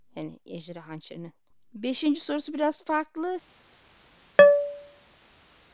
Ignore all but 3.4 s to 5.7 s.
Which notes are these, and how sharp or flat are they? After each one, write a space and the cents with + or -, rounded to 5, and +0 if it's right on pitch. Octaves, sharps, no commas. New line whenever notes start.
D5 -30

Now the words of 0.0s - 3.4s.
Yani ejderha hançerinin. Beşinci sorusu biraz farklı.